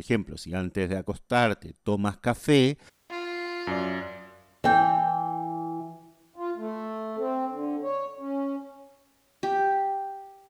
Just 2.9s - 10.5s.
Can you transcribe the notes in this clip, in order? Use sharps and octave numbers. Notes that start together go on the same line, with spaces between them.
F4
F#2 D5
E3 G5
F4
A3
C4
D3
C#5
C#4
G4